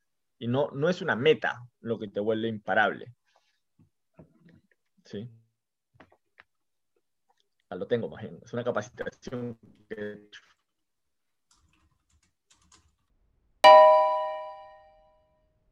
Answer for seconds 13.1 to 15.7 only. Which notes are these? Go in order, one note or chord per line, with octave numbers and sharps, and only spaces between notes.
D#5 G5 B5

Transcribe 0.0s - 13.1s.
Y no, no es una meta lo que te vuelve imparable. ¿Sí? Ah, lo tengo más bien. Es una capacitación que he hecho.